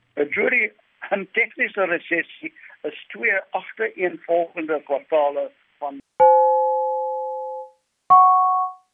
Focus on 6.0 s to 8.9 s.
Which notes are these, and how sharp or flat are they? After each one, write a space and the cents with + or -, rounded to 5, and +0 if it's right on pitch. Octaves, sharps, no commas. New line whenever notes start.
C5 -10 G#5 +45
F#5 +0 C#6 +0